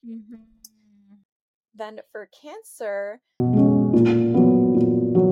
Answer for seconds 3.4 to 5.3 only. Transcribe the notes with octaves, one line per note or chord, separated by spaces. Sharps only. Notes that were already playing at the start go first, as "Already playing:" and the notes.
Already playing: B2
G#3 C#4
A#2
F#3 B3
A#2
F#3